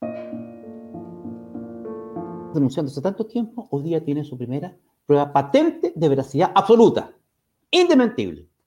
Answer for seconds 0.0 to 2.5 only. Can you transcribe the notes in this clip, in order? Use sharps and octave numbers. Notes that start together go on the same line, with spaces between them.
A#2 D#5
A#2
A3
F3
A#2
A#2
A3
F3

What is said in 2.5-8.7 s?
denunciando hace tanto tiempo, hoy día tiene su primera prueba patente de veracidad absoluta, indementible.